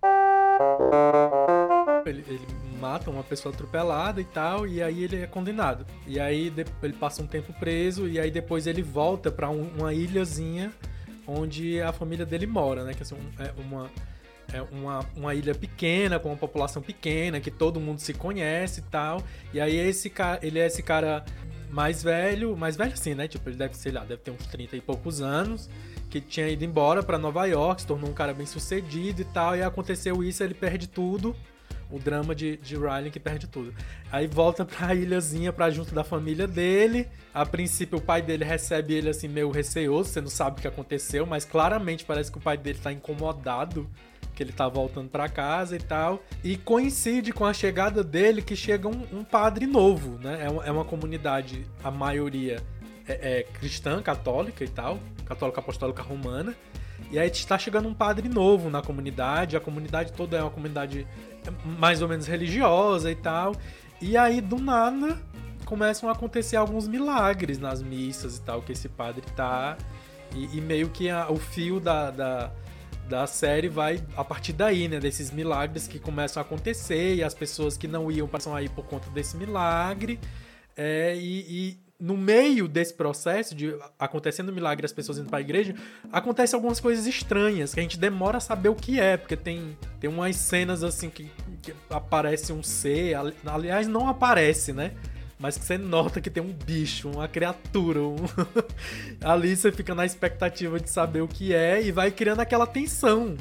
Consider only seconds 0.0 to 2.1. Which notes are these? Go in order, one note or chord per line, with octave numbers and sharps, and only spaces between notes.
G4
C#3
C2
D3
D3
C#3
F3
F4
D4